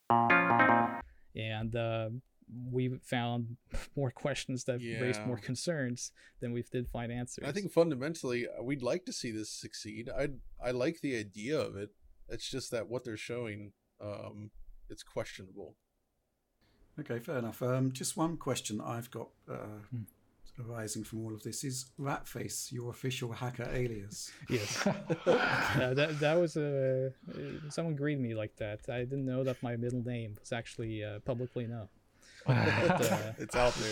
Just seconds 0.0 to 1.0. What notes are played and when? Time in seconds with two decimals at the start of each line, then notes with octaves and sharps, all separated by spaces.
0.10 A#2
0.30 F3 C#4 F4
0.50 A#2
0.59 C4 D#4
0.69 A#2